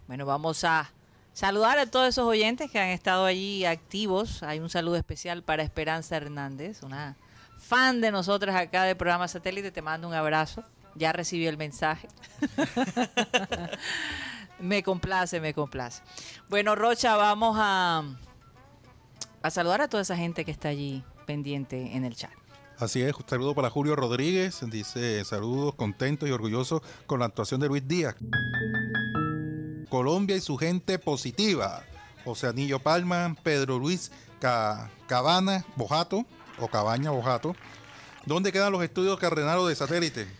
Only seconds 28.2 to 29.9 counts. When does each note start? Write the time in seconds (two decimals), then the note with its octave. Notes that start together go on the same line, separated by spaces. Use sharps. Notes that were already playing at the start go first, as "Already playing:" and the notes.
Already playing: E1 A3
28.33 E1 G#6
28.54 A6
28.60 A3
28.74 A6
28.88 A3
28.95 G#6
29.15 D#3 E6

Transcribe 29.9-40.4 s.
Colombia y su gente positiva. José Anillo Palma, Pedro Luis Ca- Cabana Bojato, o Cabaña Bojato. ¿Dónde quedan los estudios cardenales de satélite?